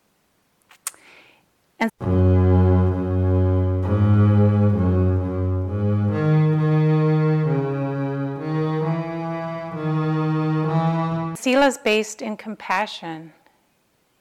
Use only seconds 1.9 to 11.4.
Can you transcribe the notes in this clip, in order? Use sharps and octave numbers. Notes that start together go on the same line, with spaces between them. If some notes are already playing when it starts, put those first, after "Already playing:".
F#2
F#2
G#2
F#2
F#2
G#2
D#3
D#3
C#3
D#3
E3
D#3
E3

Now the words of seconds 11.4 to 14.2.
Sila is based in compassion,